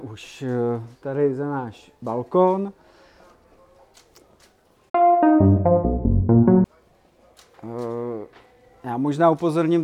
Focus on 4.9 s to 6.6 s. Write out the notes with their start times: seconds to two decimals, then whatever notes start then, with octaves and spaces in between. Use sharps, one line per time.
4.94 F4
5.23 D#4
5.40 G2
5.65 F3
5.84 B1
6.04 F#1
6.29 A#2
6.47 F#3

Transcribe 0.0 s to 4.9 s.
už tady za náš balkon.